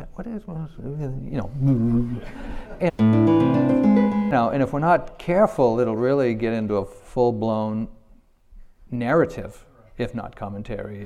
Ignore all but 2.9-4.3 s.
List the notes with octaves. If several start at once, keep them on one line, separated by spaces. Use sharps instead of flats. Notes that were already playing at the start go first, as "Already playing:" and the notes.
A2
D4
E3
C3
D4
C4
G#3
B4
G#3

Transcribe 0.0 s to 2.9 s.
that what is? what is- You know, you